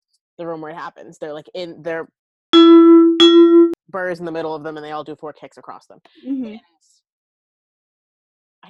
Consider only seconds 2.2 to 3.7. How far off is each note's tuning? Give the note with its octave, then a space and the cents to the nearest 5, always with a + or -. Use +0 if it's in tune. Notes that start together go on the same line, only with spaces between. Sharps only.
E4 +20
E4 +45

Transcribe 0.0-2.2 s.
the room where it happens. They're like in they're